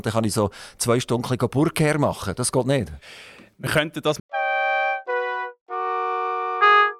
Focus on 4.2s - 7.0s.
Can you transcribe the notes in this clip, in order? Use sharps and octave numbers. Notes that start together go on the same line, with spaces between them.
C#5 D#5 G5
F#4 B4
F#4 A#4 D6
G#4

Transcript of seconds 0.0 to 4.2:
dann kann ich so zwei Stunden Burgkehr machen. Das geht nicht. Wir könnten das